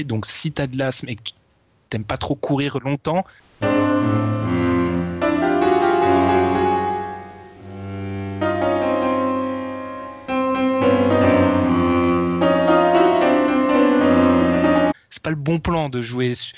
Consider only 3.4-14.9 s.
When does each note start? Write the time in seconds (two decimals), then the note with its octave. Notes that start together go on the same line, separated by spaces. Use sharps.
3.61 G#2 C4 D4
4.02 A2
4.41 F2
5.22 D4 E4
5.41 F4 G4
5.62 F#4 G#4
5.82 F4 G4
6.02 F#2 F#4 G#4
6.28 F#4 G#4
6.55 F#4 G#4
7.61 G2
8.41 D#4 F4
8.61 C#4 D#4
8.81 C4
9.02 C4
10.28 C4
10.55 C4
10.81 G2 B3 C#4
11.10 D#4
11.21 F#2 C4 D4
11.61 F2
12.41 C#4 D#4
12.68 D#4 F4
12.95 E4 F#4
13.21 C4 D4
13.48 C4
13.69 D4
13.74 B3 C#4
14.01 F2 C#4 D#4
14.41 D#4
14.52 D4
14.64 C#4 D#4
14.75 C#4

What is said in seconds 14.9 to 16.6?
c'est pas le bon plan de jouer